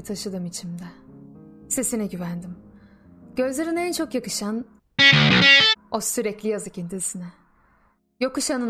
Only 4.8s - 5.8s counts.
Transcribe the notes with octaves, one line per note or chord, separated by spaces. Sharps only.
C#4
D2
B1
C#4
A4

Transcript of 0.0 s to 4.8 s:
taşıdım içimde. Sesine güvendim. Gözlerine en çok yakışan